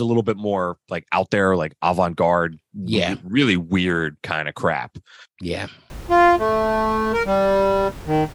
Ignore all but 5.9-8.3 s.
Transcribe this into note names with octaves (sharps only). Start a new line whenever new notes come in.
F4
A3
A#4
G3
D#3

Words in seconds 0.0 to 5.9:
a little bit more like out there, like avant garde. Yeah. really weird kind of crap. yeah.